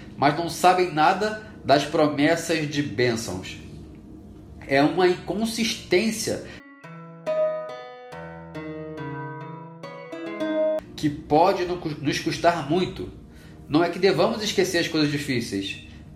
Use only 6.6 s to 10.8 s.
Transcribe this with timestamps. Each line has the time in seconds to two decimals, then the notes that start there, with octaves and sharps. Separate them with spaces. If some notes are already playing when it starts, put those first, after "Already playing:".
Already playing: C#4
6.84 E3
7.26 B3 D#5
7.69 B3
8.12 E2
8.55 D#3
8.97 C#3
9.41 E3
9.83 B3 C#5
10.12 E4
10.26 G#3
10.40 D#4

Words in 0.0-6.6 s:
mas não sabem nada das promessas de bênçãos é uma inconsistência